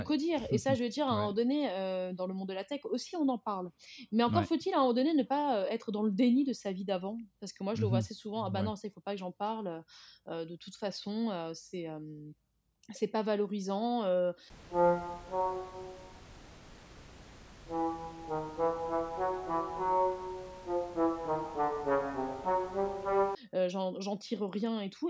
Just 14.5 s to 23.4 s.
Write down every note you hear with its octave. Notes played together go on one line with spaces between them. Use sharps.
F3
F#3
E3
D#3
E3
E3
F#3
E3
F#3
F3
E3
D#3
D3
C#3
C3
F#3
G3
G3